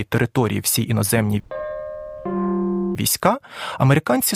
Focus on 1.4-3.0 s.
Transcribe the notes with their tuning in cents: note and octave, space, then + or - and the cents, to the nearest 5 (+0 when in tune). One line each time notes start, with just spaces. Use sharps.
C5 +40 D#5 -35
G3 -25 F4 +0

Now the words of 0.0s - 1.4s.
території всі іноземні